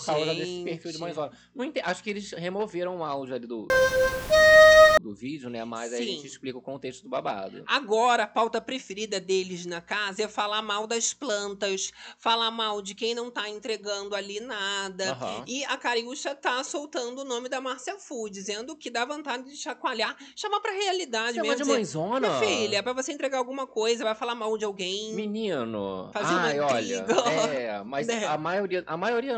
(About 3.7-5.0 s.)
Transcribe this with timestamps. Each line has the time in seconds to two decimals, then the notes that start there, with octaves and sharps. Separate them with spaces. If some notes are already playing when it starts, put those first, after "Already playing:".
Already playing: C5
4.30 D#5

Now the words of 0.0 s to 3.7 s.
causa desse perfil de mãezona. Não ente- Acho que eles removeram o áudio ali do,